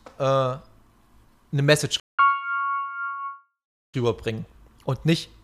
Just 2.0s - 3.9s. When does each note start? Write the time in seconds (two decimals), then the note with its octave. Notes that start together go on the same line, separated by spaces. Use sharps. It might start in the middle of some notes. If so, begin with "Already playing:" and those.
2.19 C#6 F6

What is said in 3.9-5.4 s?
rüberbringen. Und nicht